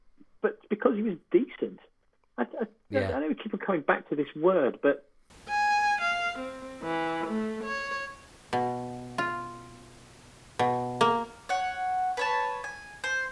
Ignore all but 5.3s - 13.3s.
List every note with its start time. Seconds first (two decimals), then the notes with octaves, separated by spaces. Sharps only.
5.49 G#5
6.01 F5
6.39 C4
6.83 E3
7.27 A3
7.64 C#5
8.53 B2
9.18 F4
10.59 B2
11.01 A#3
11.49 C#5 F#5
12.17 B4 C#5 A5
12.64 G#5
13.04 C5